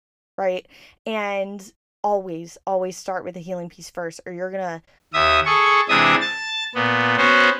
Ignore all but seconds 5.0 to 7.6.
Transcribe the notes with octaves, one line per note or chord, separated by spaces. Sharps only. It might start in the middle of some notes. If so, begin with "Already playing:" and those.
D#2 E5 D#6
G#4 A4 C#6
C3 E3 G#3 D4 E5 D#6
A5 A6
A#2 B3
B3 C#4 F#4 C5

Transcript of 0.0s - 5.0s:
right? And always, always start with the healing piece first, or you're gonna